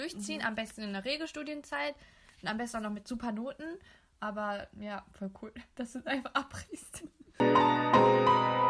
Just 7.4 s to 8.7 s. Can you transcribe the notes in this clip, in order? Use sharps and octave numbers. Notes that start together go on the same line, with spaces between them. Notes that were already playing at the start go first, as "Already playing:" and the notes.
Already playing: B2 G#3 B3 D4 A#5
A#5
A5
B2 G#3 C4 A#5
B5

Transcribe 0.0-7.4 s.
durchziehen. Am besten in der Regelstudienzeit und am besten auch noch mit super Noten. Aber ja, voll cool, dass du es einfach abbrichst.